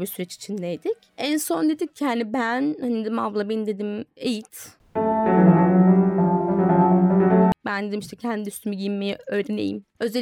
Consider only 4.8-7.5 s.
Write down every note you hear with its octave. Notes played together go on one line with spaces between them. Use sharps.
A3
F#3
E3
F3
F#3
G3
F3
G3
F#3
F3
F#3
G3
F#3
A3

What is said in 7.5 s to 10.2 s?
ben dedim işte kendi üstümü giyinmeyi öğreneyim. Özel